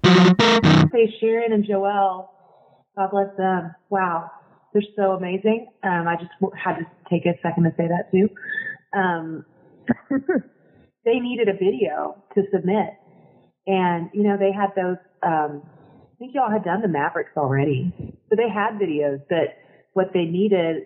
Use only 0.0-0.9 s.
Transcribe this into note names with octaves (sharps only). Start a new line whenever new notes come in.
F3 F#3
A3 A#4
F#2 D#3